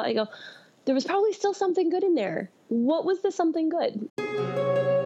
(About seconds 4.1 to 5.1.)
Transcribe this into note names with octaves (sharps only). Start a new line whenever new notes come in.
G#4
C3 F#3 F#4
C#5
C#5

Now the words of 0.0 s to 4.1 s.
I go, there was probably still something good in there. What was the something good?